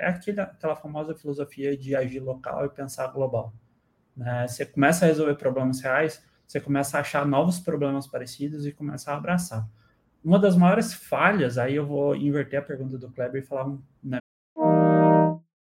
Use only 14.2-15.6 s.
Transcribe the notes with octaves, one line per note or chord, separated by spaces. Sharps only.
E3 G3 A#3 D#4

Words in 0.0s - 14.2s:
É aquela, aquela famosa filosofia de agir local e pensar global. Né? Você começa a resolver problemas reais, você começa a achar novos problemas parecidos e começa a abraçar. Uma das maiores falhas, aí eu vou inverter a pergunta do Kleber e falar, na